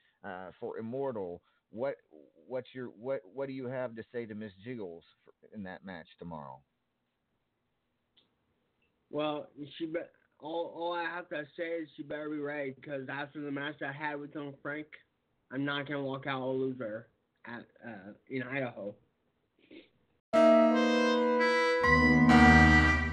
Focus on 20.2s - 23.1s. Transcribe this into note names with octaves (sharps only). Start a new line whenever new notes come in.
A#3 D#4 E5
B4 C5
E4
D#2 B3 B5 C6
C2 D#3 G4 F#5